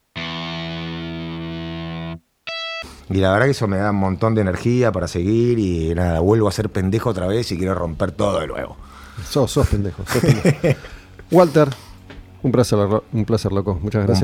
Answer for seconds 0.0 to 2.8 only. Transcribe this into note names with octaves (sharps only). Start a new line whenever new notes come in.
E2
E5